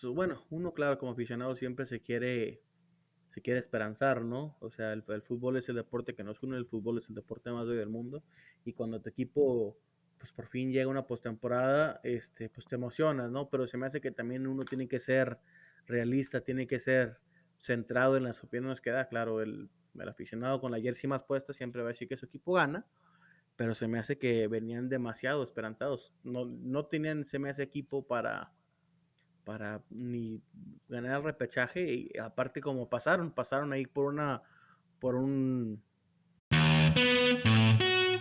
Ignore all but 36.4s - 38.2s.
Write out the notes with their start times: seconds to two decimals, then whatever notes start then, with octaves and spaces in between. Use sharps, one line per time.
36.52 D#2
36.96 B3
37.45 A2
37.81 F#4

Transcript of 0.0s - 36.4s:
bueno, uno, claro, como aficionado siempre se quiere. se quiere esperanzar, ¿no? O sea, el, fútbol es el deporte que nos une, el fútbol es el deporte más del mundo. Y cuando tu equipo pues por fin llega una postemporada, este, pues te emocionas, ¿no? Pero se me hace que también uno tiene que ser realista, tiene que ser centrado en las opiniones que da. Claro, el el aficionado con la jersey más puesta siempre va a decir que su equipo gana, pero se me hace que venían demasiado esperanzados. No, no tenían, se me hace equipo para, para ni ganar el repechaje y aparte como pasaron, pasaron ahí por una, por un,